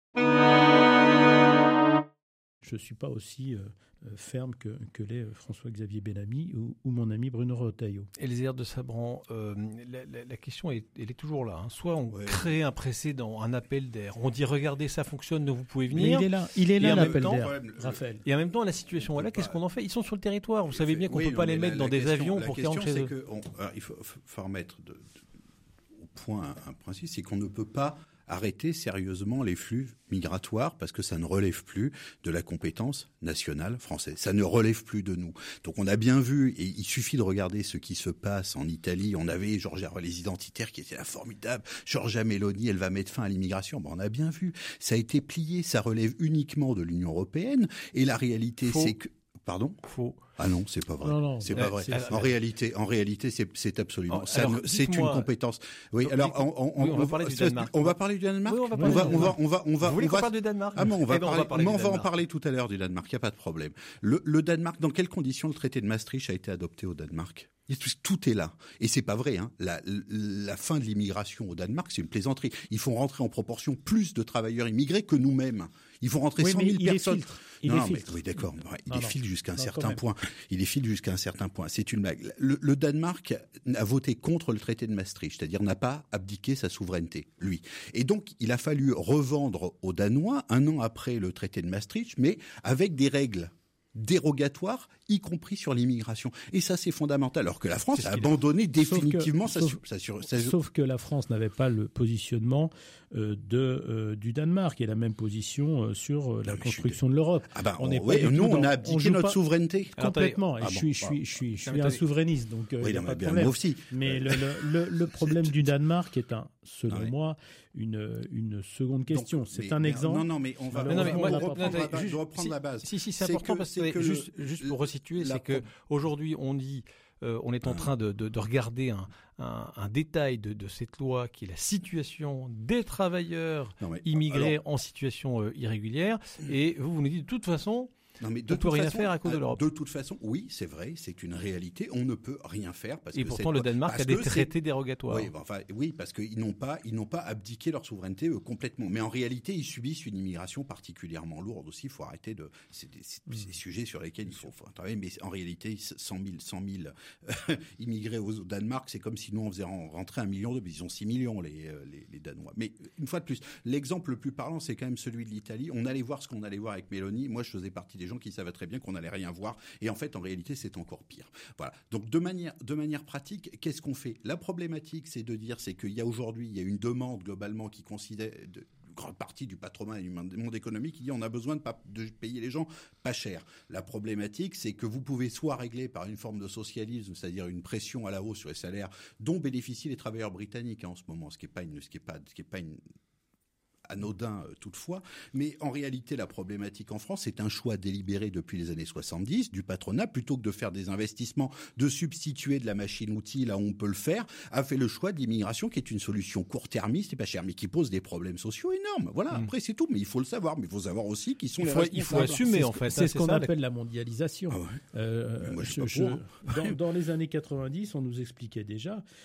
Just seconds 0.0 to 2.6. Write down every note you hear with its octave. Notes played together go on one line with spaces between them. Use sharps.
D3 B3 D#4